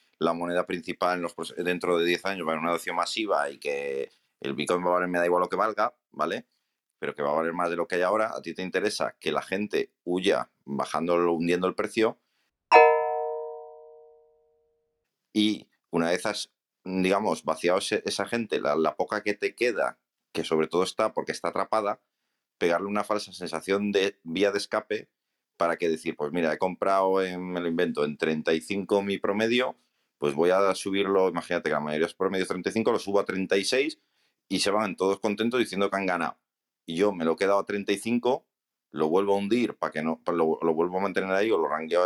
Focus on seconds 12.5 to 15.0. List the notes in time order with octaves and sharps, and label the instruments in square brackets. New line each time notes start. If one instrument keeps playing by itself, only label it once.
[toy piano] A#4 D#5 F#5 G#5 A#5 B5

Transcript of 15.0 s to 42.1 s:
y una vez has, digamos, vaciado esa gente, la poca que te queda, que sobre todo está porque está atrapada, pegarle una falsa sensación de vía de escape para que decir, pues mira, he comprado, en, me lo invento, en 35 mi promedio, pues voy a subirlo, imagínate que la mayoría es promedio 35, lo subo a 36 y se van todos contentos diciendo que han ganado. Y yo me lo he quedado a 35, lo vuelvo a hundir para que no, lo, vuelvo a mantener ahí o lo ranqueo